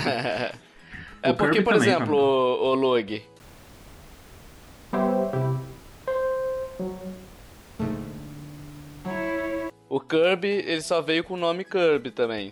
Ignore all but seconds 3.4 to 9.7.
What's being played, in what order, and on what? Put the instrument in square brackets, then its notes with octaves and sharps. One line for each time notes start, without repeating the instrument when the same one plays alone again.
[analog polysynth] G3 B3 G4 C5 C#5 E5
C3 E4 G4
[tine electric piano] C5
F#3
[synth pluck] A#1 G#2 A3 [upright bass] D3
[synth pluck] F#3 [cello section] E4 [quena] C#5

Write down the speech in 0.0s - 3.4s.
É O porque, Kirby por exemplo, o, o Log,